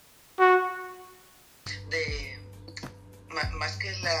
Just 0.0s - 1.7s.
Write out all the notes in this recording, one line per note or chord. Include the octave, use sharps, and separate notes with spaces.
F#4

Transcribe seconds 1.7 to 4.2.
de más que